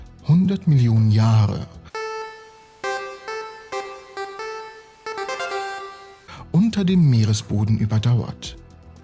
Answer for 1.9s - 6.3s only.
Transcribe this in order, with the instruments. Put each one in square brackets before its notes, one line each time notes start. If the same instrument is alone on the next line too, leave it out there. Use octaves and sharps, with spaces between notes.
[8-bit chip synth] A4
G4 C5
A4
G4 C5
G4
A4
A4
G4
G4 C5
C5 F5
G4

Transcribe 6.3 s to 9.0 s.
unter dem Meeresboden überdauert.